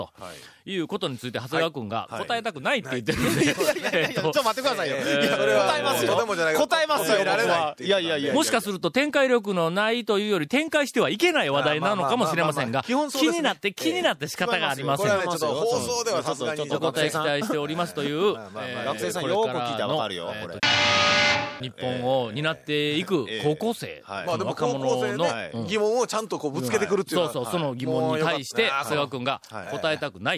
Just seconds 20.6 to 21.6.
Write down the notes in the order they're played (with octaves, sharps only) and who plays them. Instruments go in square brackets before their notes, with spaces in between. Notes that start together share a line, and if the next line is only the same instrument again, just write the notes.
[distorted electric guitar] D4 G#4